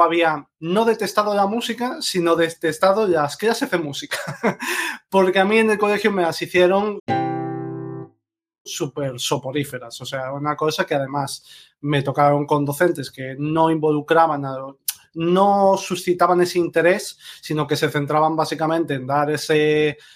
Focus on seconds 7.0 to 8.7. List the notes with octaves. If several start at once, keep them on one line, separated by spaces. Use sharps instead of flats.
C3 E3 G5